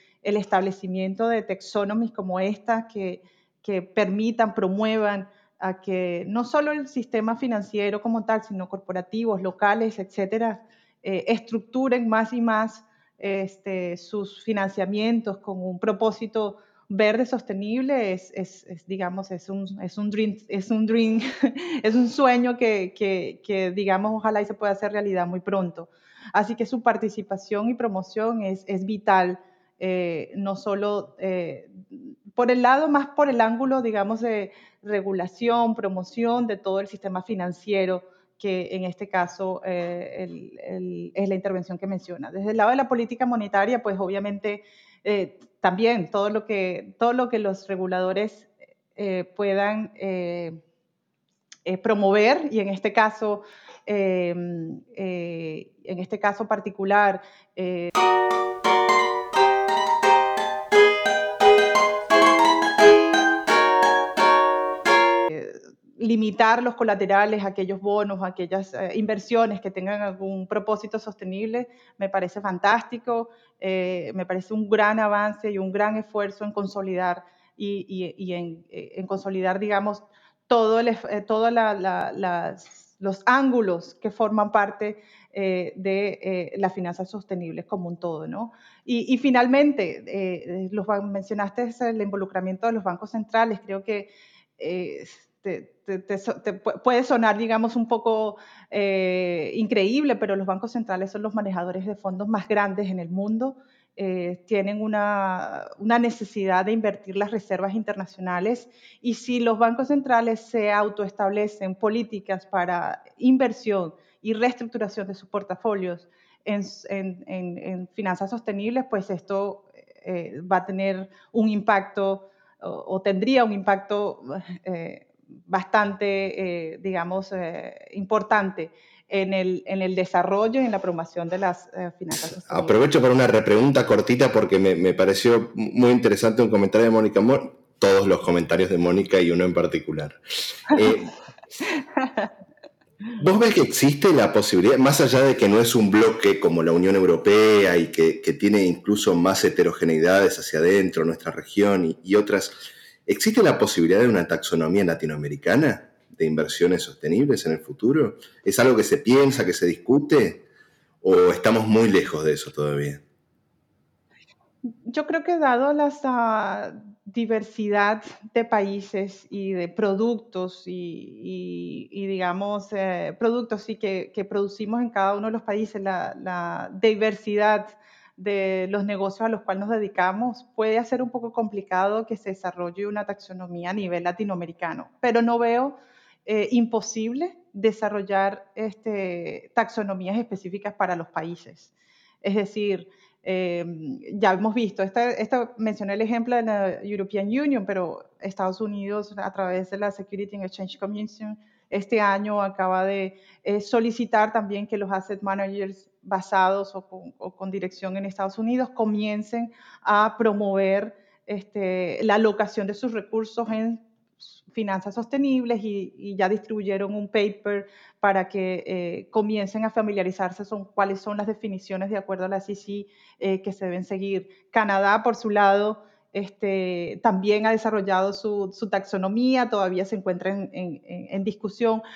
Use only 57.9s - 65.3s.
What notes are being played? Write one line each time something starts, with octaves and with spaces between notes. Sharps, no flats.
F#4 A#4 D5 D#6
D6
F#4 A#4 D5 C6
C6
B5
G4 C5 D#5 A#5
A#5
B5
A#5
G4 C5 D#5 A#5
A5
G#4 B4 D#5 G#5
G5
G#4 B4 D#5 G5
G5
C6
E4 G#4 C5 C#6
C#6
C6
A#5
B5
G#5
E4 G#4 C5 G#5
G5
D#4 F#4 A#4 C#5 G#5
G#5
D#4 F#4 A#4 C#5 A5
F4 A#4 C#5 G#5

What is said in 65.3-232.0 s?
limitar los colaterales, aquellos bonos, aquellas eh, inversiones que tengan algún propósito sostenible, me parece fantástico, eh, me parece un gran avance y un gran esfuerzo en consolidar y, eh, en, consolidar, digamos, todos todo los ángulos que forman parte de las finanzas sostenibles como un todo, ¿no? Y, finalmente, los, mencionaste el involucramiento de los bancos centrales, creo que te, puede sonar, digamos, un poco eh, increíble, pero los bancos centrales son los manejadores de fondos más grandes en el mundo. Eh, tienen una, una, necesidad de invertir las reservas internacionales. Y si los bancos centrales se autoestablecen políticas para inversión y reestructuración de sus portafolios en, en, en, finanzas sostenibles, pues esto eh, va a tener un impacto o, o tendría un impacto bastante, eh, digamos, eh, importante en el, en el, desarrollo y en la promoción de las eh, finanzas Aprovecho para una repregunta cortita porque me, me, pareció muy interesante un comentario de Mónica todos los comentarios de Mónica y uno en particular. ¿Vos ves que existe la posibilidad, más allá de que no es un bloque como la Unión Europea y que, que tiene incluso más heterogeneidades hacia adentro, nuestra región y, y otras, ¿Existe la posibilidad de una taxonomía latinoamericana de inversiones sostenibles en el futuro? ¿Es algo que se piensa, que se discute? ¿O estamos muy lejos de eso todavía? Yo creo que dado la diversidad de países y de productos y, digamos, eh, productos sí que, producimos en cada uno de los países, la, la diversidad de los negocios a los cuales nos dedicamos, puede ser un poco complicado que se desarrolle una taxonomía a nivel latinoamericano, pero no veo eh, imposible desarrollar este, taxonomías específicas para los países. Es decir, eh, ya hemos visto, esta, mencioné el ejemplo de la European Union, pero Estados Unidos a través de la Security and Exchange Commission este año acaba de eh, solicitar también que los asset managers basados o con, dirección en Estados Unidos comiencen a promover este, la alocación de sus recursos en finanzas sostenibles y, ya distribuyeron un paper para que eh, comiencen a familiarizarse con cuáles son las definiciones de acuerdo a la CC eh, que se deben seguir. Canadá, por su lado, este, también ha desarrollado su, taxonomía, todavía se encuentra en, discusión,